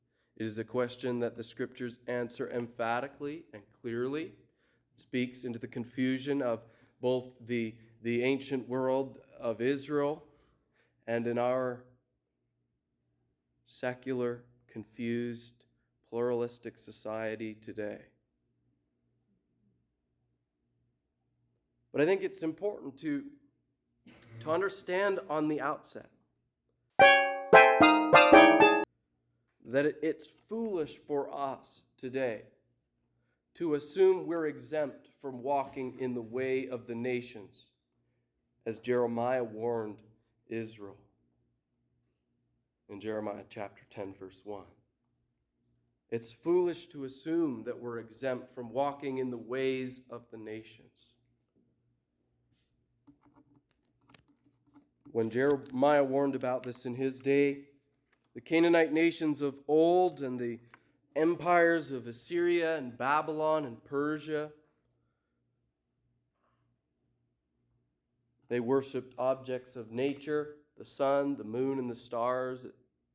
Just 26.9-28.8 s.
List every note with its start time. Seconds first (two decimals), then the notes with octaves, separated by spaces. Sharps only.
26.99 C#5 G5
27.53 A4 C5 E5 G5 G#5
27.81 D#4 F5 D#6
28.13 C5 D5 F5 A5 D#6
28.32 D#4 E4 G#4 C#5 D5 G5
28.60 G#4 A5